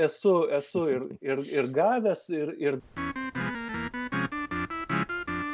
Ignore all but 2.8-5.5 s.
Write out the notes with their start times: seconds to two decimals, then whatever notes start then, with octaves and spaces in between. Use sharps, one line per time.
2.96 E2 C#4
3.16 C4
3.35 C3 F3 G#3 B3
3.46 B3
3.55 A#3
3.69 A3
3.74 E2 A#3
3.94 B3
4.12 C3 F3 G#3 C#4
4.32 D4
4.51 F2 D4
4.70 E4
4.89 C#3 F3 G#3 E4
5.09 F4
5.27 F2 D4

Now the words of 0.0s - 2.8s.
esu, esu ir, ir, ir gavęs, ir, ir